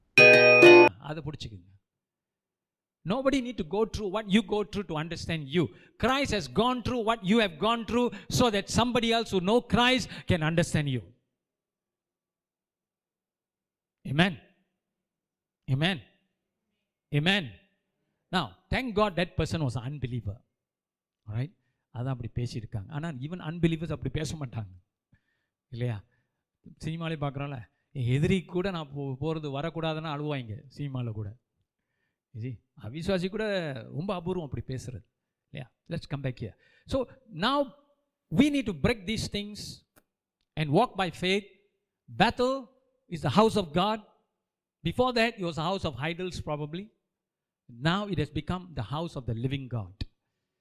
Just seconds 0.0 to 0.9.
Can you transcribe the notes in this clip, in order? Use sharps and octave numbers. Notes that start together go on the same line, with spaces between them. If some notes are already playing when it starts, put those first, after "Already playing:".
B2 G#4 G5 D#7
D#5
D4 F4 D#5 F#5